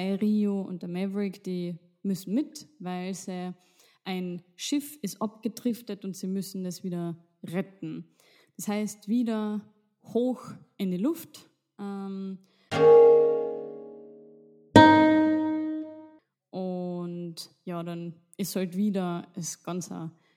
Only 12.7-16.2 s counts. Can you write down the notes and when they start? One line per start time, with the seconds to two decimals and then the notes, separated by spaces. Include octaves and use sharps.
12.71 D#3 A#3 C#4 D4 G#4
14.76 D#4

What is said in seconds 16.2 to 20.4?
und ja, dann ist halt wieder das ganze